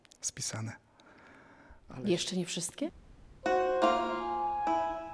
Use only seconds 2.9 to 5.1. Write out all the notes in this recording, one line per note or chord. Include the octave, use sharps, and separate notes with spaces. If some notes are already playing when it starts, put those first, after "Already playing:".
F#4 C5
A#3 F4 F5
G#5
E4